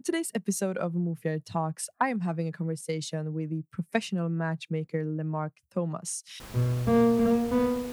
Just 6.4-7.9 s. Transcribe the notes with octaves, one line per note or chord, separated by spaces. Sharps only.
B2
A#3
A#3
B3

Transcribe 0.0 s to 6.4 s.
today's episode of Mofjärd Talks, I am having a conversation with the professional matchmaker Lemarc Thomas,